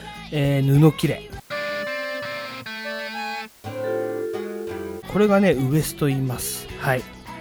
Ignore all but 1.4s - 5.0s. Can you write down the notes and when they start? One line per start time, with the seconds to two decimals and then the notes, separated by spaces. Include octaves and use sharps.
1.51 G#3 D4 D5
1.87 C4
2.22 A#2 C4
2.66 A3
2.85 D5
3.14 G#5
3.64 A2 D3 C4
3.84 F4 G4 A4
4.33 G#3 F#4 G#4
4.67 F2 G3 E4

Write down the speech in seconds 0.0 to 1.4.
えー、布切れ。